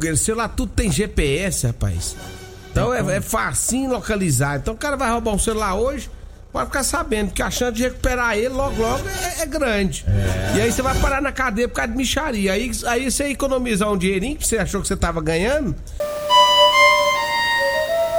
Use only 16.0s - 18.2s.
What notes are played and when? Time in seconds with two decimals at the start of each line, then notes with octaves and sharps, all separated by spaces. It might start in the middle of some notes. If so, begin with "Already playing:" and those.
Already playing: D5
16.30 B5
16.73 C6
17.16 A#5
17.59 C#5
17.73 D#5
17.88 E5